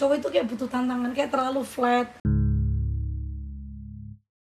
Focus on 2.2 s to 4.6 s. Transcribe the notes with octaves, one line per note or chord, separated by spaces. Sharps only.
C#2 G#2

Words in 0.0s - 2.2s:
cowok itu kayak butuh tantangan kayak terlalu flat.